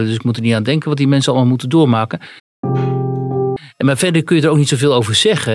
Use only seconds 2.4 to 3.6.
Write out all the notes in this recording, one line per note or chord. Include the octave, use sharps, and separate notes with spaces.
C3 F3 G#3 G4
G4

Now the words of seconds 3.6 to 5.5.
En maar verder kun je er ook niet zoveel over zeggen.